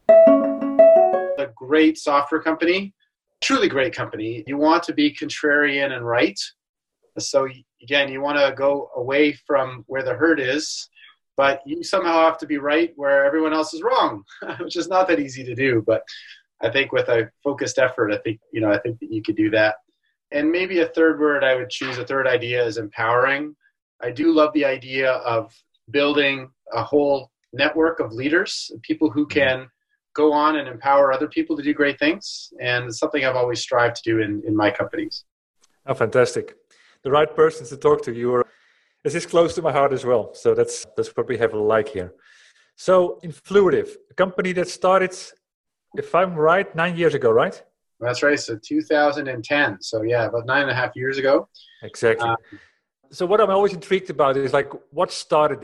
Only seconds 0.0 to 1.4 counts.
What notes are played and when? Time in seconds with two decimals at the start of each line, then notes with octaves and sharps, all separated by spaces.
0.09 E5
0.27 C#4
0.44 C#4
0.61 C#4
0.79 E5
0.96 F#4
1.13 C#5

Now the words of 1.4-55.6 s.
a great software company, truly great company, you want to be contrarian and right. So again, you want to go away from where the herd is, but you somehow have to be right where everyone else is wrong, which is not that easy to do. But I think with a focused effort, I think you know I think that you could do that. And maybe a third word I would choose, a third idea is empowering. I do love the idea of building a whole network of leaders, people who can go on and empower other people to do great things. And it's something I've always strived to do in, in my companies. Oh, fantastic. The right person to talk to. You are this is close to my heart as well. So that's that's what we have a like here. So Influitive, a company that started, if I'm right, nine years ago, right? That's right. So 2010. So yeah, about nine and a half years ago. Exactly. Um, so what I'm always intrigued about is like what started